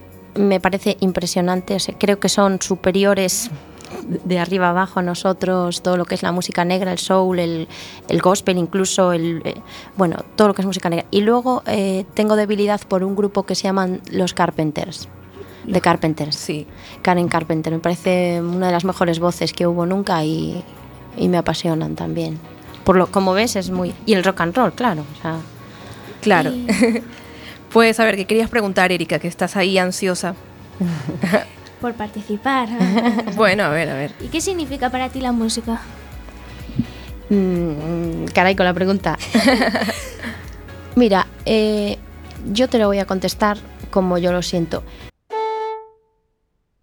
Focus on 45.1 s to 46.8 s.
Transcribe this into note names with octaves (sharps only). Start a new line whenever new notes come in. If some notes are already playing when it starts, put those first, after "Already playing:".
A4